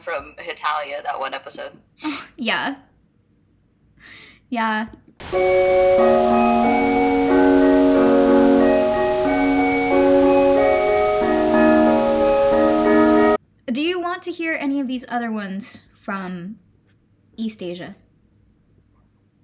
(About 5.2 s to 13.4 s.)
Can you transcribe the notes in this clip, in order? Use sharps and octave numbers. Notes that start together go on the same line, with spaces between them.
F#4 C#5 F#5
F#4 C#5 F#5
A#3 F#4 D#5 G#5
A#3 F#4 D#5 G#5
C#4 A#4 F#5
C#4 A#4 F#5
C#4 F#4 A#4 D#5
C#4 F#4 A#4 D#5
A#3 C#4 F#4 A#4 C#5
A#3 C#4 F#4 A#4 C#5
F#4 D#5 G#5
F#4 D#5 G#5
C#4 A#4 F#5
C#4 A#4 F#5
C#4 F#4 C#5 G#5
C#4 F#4 C#5 G#5
G#4 D#5 F#5
G#4 D#5 F#5
A#3 D#4 F#4 D#5 G#5
A#3 D#4 F#4 D#5 G#5
G#4 C#5 G#5
G#4 C#5 G#5
A#3 D#4 G#4 D#5
A#3 D#4 G#4 D#5
G#4 D#5 F#5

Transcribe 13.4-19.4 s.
Do you want to hear any of these other ones from East Asia?